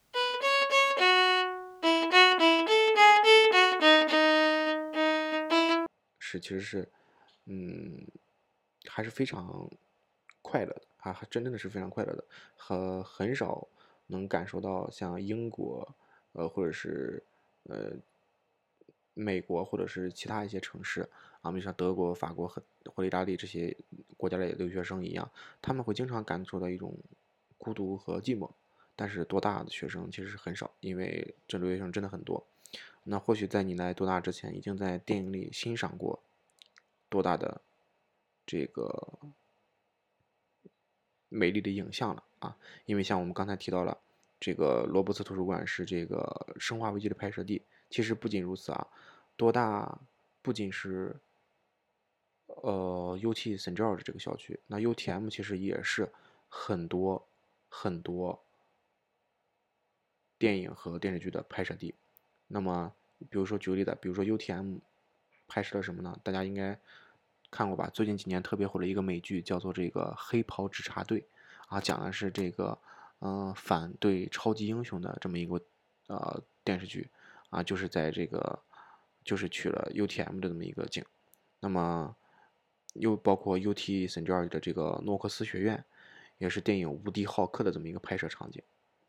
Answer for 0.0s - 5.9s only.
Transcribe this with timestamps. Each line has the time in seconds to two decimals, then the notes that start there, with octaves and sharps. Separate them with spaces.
0.15 B4
0.42 C#5
0.71 C#5
0.99 F#4
1.83 E4
2.12 F#4
2.40 E4
2.68 A4
2.96 G#4
3.25 A4
3.53 F#4
3.82 D#4
4.09 D#4
4.95 D#4
5.51 E4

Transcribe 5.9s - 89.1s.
是其实是，嗯，还是非常快乐的啊，还真正的是非常快乐的，和很少能感受到像英国，呃，或者是呃美国或者是其他一些城市啊，比如像德国、法国和或意大利这些国家的留学生一样，他们会经常感受到一种孤独和寂寞。但是多大的学生其实是很少，因为这留学生真的很多。那或许在你来多大之前，已经在电影里欣赏过多大的这个美丽的影像了啊！因为像我们刚才提到了，这个罗伯茨图书馆是这个《生化危机》的拍摄地。其实不仅如此啊，多大不仅是 呃 UT St. George 这个校区，那 UTM 其实也是 很多很多。电影和电视剧的拍摄地，那么 比如说举个例子，比如说 UTM 拍摄了什么呢？大家应该看过吧？最近几年特别火的一个美剧叫做这个《黑袍纠察队》，啊，讲的是这个嗯反对超级英雄的这么一个呃电视剧，啊，就是在这个 就是取了 UTM 的这么一个景，那么 又包括 UT s e n t r 的这个诺克斯学院，也是电影《无敌浩克》的这么一个拍摄场景。